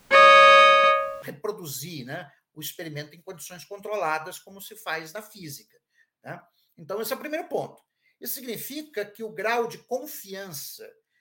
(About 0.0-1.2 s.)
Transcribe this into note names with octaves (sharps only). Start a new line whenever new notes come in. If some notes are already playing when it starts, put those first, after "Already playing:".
C#5 D#5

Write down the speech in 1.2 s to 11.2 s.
reproduzir né, o experimento em condições controladas como se faz na física. Né? Então, esse é o primeiro ponto. Isso significa que o grau de confiança